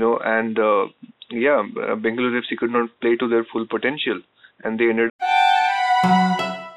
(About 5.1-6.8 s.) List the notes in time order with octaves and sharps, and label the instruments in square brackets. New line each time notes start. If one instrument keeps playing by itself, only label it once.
[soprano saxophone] F#5 [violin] G5 A5
[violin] B5
[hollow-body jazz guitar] F#3
E5